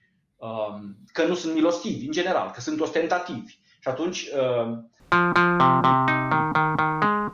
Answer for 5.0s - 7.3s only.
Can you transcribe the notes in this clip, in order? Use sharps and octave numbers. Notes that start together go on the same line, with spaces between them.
F3
F3
C3
C3
D#4
D#3
D#3
D#3
G#3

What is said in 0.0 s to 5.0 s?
Uh, că nu sunt milostivi, în general, că sunt ostentativi. Și atunci, uh,